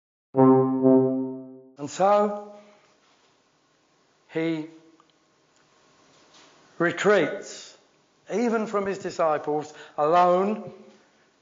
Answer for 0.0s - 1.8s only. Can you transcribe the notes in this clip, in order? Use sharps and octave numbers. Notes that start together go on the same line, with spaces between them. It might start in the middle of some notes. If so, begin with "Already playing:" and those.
C3
C3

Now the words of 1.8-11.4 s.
And so he retreats even from his disciples, alone